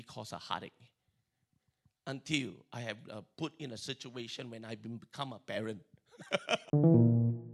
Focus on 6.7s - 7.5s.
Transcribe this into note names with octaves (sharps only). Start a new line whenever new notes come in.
D3
E3
A#2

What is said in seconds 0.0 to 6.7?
caused a heartache until I have uh, put in a situation when I become a parent.